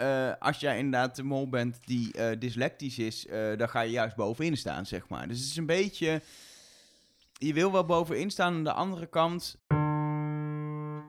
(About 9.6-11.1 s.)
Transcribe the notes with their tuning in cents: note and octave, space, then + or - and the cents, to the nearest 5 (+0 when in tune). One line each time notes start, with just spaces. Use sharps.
D3 +40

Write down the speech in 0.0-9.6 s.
eh, als jij inderdaad de mol bent die eh, dyslectisch is, eh, dan ga je juist bovenin staan, zeg maar. Dus het is een beetje... Je wil wel bovenin staan aan de andere kant.